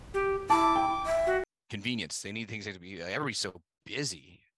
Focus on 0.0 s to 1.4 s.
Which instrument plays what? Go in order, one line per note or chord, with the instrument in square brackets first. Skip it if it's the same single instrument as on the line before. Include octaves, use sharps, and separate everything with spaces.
[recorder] G4
[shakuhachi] E4 [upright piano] A5 [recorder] D6
[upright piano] G5
[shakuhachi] E5
[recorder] F#4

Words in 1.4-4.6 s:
convenience. They need things to be like, everybody's so busy.